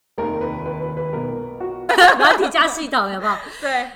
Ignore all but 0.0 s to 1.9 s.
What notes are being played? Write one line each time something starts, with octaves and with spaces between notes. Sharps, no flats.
F1 D#2 D#3 A#4
B4
B4
B4
B4
B1 B2 A#4
F#4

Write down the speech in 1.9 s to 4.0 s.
软体加系统，有没有？对。